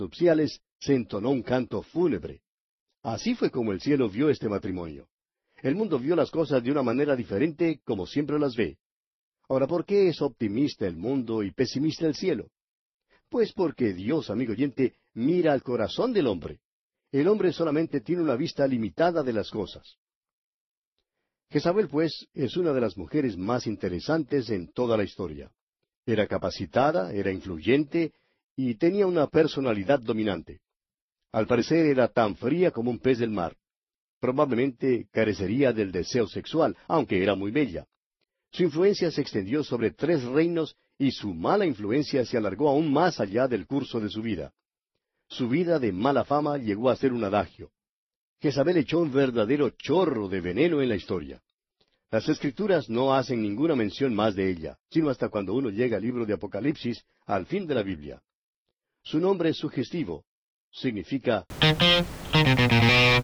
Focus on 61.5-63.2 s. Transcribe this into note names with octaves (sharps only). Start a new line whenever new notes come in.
D#3
F3
D#3
C3
B2
A#2
A#2
B2